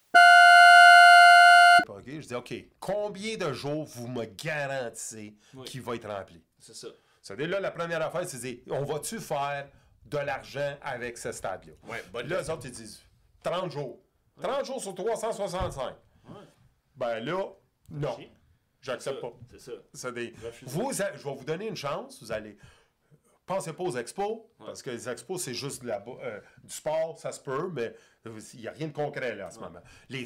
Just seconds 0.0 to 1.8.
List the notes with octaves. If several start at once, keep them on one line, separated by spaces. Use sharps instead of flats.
F5 F#6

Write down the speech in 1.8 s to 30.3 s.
pas qui, je dis OK, combien de jours vous me garantissez Oui. qu'il va être rempli? C'est ça. C'est-à-dire, là, la première affaire, c'est de dire, on va-tu faire de l'argent avec ce stade-là? Ouais, bonne Là, les autres, ils disent 30 jours. 30 jours sur 365. Ouais. Ben là, non. J'accepte pas. C'est ça. Des... Vous, a- je vais vous donner une chance. Vous allez. Pensez pas aux expos, parce que les expos, c'est juste de la euh, du sport, ça se peut, mais il n'y a rien de concret là, en ce moment. Les